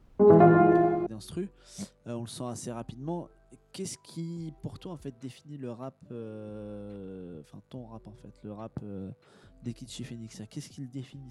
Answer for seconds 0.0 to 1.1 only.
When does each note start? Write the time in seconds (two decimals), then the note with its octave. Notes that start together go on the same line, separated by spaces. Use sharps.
0.19 G#3
0.30 E3
0.40 F4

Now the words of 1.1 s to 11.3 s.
d'instru. Euh, on le sent assez rapidement. Qu'est-ce qui, pour toi, en fait, définit le rap, euh, enfin ton rap en fait, le rap euh, des Kitschy Phoenix? Qu'est-ce qui le définit?